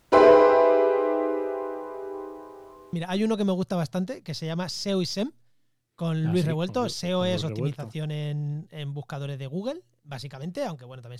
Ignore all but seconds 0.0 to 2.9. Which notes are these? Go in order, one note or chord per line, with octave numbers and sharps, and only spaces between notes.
D#4 G4 G#4 B4 C5 E5